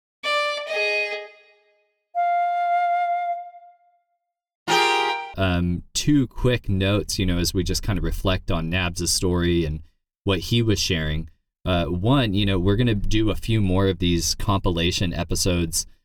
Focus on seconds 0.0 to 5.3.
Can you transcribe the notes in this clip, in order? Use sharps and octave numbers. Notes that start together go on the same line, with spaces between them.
D5
G#4 D#5
F5
F4 G4 G#4 A#4 G5